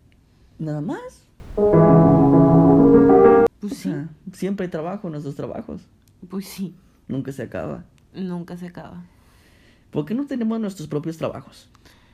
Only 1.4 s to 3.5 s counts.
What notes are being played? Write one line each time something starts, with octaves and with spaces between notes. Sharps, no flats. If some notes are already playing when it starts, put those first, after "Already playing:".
G#3
E3
C#3
C#3
C#3
E3
C#3
C#3
A#3
A#3
G4
A#3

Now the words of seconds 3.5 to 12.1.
Pues O sí. sea, siempre hay trabajo en nuestros trabajos. Pues sí. Nunca se acaba. Nunca se acaba. ¿Por qué no tenemos nuestros propios trabajos?